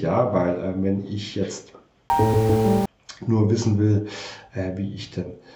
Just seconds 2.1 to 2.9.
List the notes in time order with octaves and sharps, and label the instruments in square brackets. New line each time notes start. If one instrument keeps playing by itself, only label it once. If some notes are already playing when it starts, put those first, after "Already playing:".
Already playing: [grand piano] G5 A#5
A2
A2
A2
G3